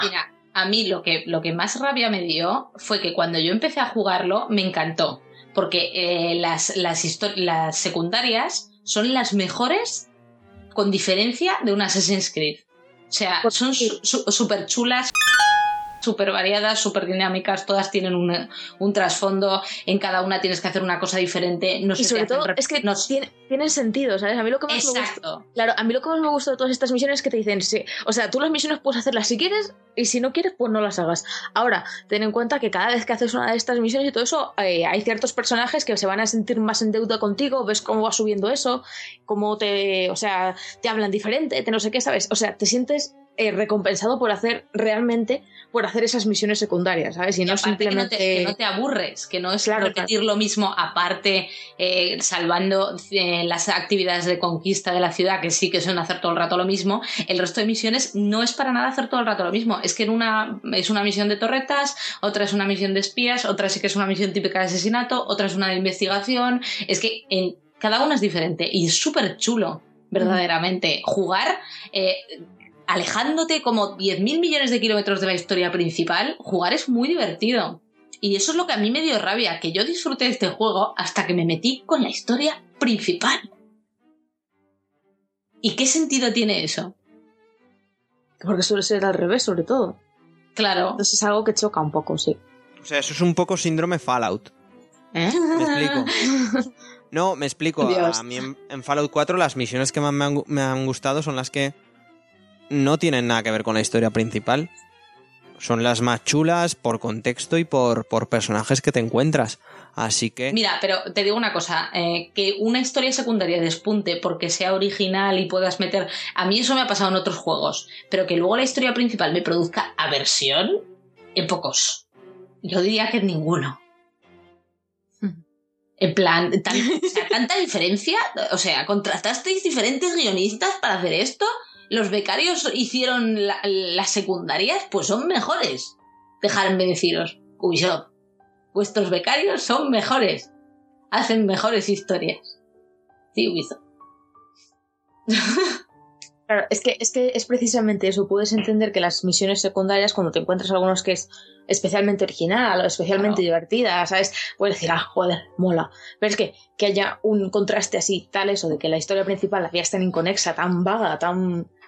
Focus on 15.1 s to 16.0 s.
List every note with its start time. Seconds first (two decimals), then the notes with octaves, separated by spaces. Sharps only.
15.15 D#6
15.21 A6
15.27 G6
15.33 F#6
15.39 G#5